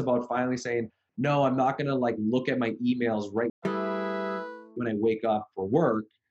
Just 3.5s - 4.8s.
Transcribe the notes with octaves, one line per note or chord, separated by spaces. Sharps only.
G3 A3 E4 G#4 B4 E5